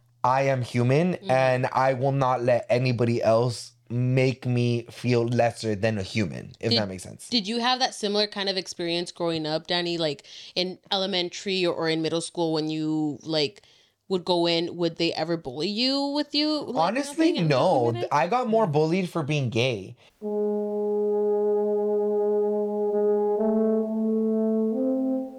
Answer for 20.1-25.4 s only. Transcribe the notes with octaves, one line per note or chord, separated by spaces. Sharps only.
G#3
G#3
A3
A3
C4